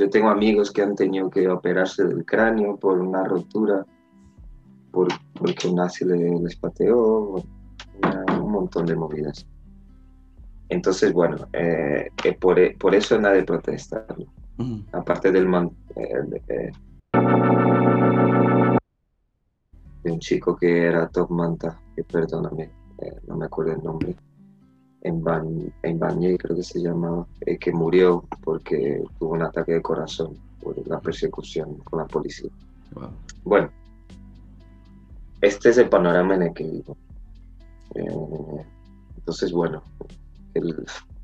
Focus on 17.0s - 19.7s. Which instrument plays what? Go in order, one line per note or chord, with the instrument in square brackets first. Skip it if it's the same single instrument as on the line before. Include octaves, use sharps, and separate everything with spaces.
[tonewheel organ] B2 F#3 A#3 C4 D4 A4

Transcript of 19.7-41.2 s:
de, un chico que era top manta, que perdóname, no me acuerdo el nombre, en, Ban, en creo que se llamaba, que murió porque tuvo un ataque de corazón por la persecución con la policía. Bueno, este es el panorama en el que vivo. entonces, bueno, el,